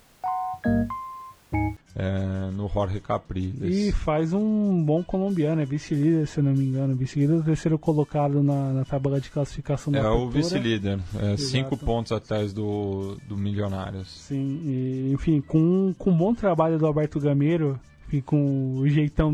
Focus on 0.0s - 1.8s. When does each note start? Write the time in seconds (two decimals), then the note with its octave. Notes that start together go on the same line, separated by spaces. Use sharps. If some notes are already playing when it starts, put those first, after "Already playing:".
0.24 F#5 A#5 C6
0.64 A1 G#2 G3 A#3 D#5 G#6
0.90 C6
1.52 D2 G#2 D#4 G#5 C#7